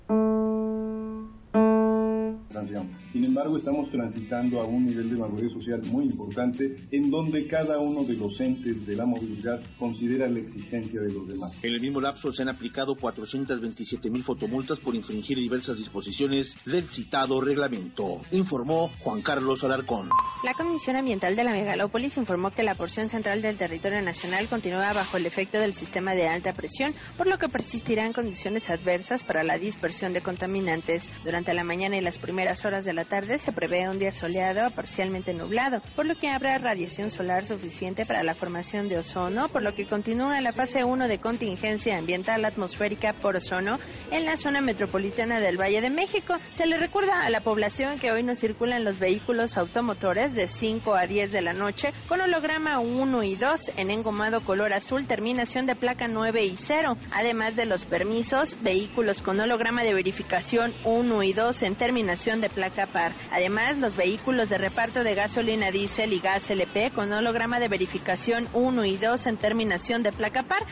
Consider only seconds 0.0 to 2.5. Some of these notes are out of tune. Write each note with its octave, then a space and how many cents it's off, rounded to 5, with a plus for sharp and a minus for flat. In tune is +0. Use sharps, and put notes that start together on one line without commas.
A3 -10
A3 +0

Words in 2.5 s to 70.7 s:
sanción. Sin embargo, estamos transitando a un nivel de madurez social muy importante en donde cada uno de los entes de la movilidad considera la existencia de los demás. En el mismo lapso se han aplicado 427 mil fotomultas por infringir diversas disposiciones del citado reglamento, informó Juan Carlos Alarcón. La Comisión Ambiental de la Megalópolis informó que la porción central del territorio nacional continúa bajo el efecto del sistema de alta presión, por lo que persistirán condiciones adversas para la dispersión de contaminantes. Durante la mañana y las primeras horas de la tarde se prevé un día soleado a parcialmente nublado, por lo que habrá radiación solar suficiente para la formación de ozono, por lo que continúa la fase 1 de contingencia ambiental atmosférica por ozono en la zona metropolitana del Valle de México. Se le recuerda a la población que hoy no circulan los vehículos automotores de 5 a 10 de la noche con holograma 1 y 2 en engomado color azul, terminación de placa 9 y 0, además de los permisos, vehículos con holograma de verificación 1 y 2 en terminación de placa par. Además, los vehículos de reparto de gasolina diésel y gas LP con holograma de verificación 1 y 2 en terminación de placa par.